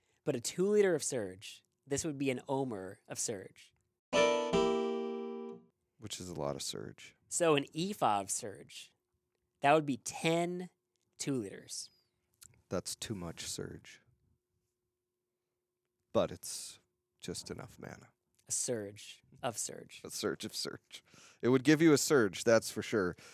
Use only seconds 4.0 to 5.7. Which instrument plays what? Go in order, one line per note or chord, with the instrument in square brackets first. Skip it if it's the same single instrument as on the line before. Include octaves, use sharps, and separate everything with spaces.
[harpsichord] B3 D4 E4 A4 A#4 D5
A#3 E4 G4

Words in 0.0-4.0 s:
but a two liter of Surge, this would be an omer of Surge.